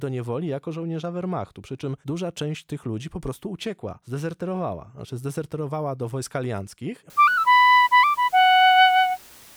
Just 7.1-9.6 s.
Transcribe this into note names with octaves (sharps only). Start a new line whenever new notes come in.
D6
F#6
E6
B5
B5
D6
B5
F#5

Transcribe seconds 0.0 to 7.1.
do niewoli jako żołnierza Wehrmachtu. Przy czym duża część tych ludzi po prostu uciekła, zdezerterowała. Znaczy zdezerterowała do wojsk alianckich.